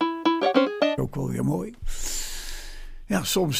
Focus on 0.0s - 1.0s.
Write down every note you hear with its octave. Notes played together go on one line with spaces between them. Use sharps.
E4
E4
G4 C#5 D5 F#5
C4 C#4 C5
G#4
D4 D#5 A5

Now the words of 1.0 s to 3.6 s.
ook wel weer mooi. Ja, soms